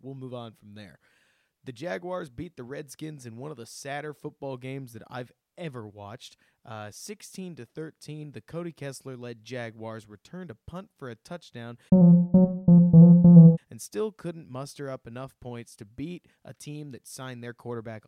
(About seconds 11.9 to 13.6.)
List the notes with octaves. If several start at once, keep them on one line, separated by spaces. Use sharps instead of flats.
F#3
F3
F#3
F3
E3
F3
F3
E3